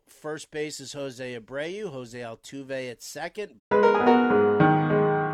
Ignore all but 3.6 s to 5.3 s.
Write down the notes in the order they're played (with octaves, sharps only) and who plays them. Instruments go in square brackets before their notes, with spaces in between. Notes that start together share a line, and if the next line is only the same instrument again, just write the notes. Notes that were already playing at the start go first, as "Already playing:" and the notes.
[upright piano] G#3 [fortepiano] B4
[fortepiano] A#4
G#4
[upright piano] B3
[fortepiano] F#4 A#4
[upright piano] G#2
D#3
G#3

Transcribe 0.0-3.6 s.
First base is Jose Abreu. Jose Altuve at second.